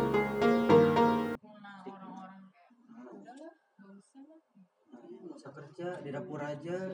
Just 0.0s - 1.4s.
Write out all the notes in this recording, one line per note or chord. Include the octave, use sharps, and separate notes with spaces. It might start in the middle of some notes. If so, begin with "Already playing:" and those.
Already playing: C#2 C#3 E3 A#3 A#4
G#3 G#4
A#3 A#4
G2 D#3 A#3 A#4
A#3 A#4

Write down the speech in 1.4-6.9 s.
stigma orang-orang kayak ah, udahlah gak usah lah. Nggak usah kerja di dapur aja.